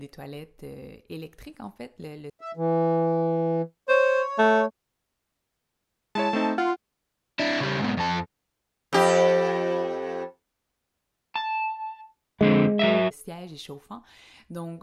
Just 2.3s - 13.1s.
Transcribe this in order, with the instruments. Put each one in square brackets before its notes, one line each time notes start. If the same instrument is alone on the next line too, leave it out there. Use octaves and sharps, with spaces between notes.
[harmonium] E5
E3
[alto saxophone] C5 [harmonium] C#5
[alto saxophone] A3
[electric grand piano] G#3 E4 C#5 [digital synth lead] A5
[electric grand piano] A3 C4 D#4
[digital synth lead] F4 [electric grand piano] F#5
[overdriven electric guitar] D4 E4
C#3 G3
G#2 B2
F2 A4
[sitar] F2 G4
[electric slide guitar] A5
[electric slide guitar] F2 D3 C4 [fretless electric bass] G#3
[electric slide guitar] F#3 D#5 E5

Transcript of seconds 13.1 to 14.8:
siège est chauffant. Donc,